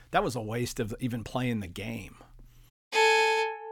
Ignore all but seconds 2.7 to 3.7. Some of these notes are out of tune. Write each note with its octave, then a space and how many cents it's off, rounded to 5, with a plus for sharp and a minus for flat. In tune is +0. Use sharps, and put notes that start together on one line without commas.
A4 +10 G#5 +0